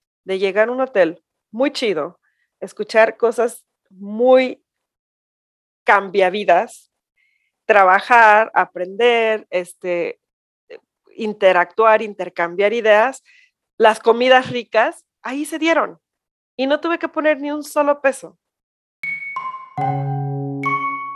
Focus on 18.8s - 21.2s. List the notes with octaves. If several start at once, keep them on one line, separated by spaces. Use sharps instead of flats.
C#7
C6
C#3 F#5 G5
C#6 C#7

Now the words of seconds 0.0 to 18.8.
de llegar a un hotel muy chido, escuchar cosas muy cambiavidas, trabajar, aprender, este, interactuar, intercambiar ideas, las comidas ricas, ahí se dieron. Y no tuve que poner ni un solo peso.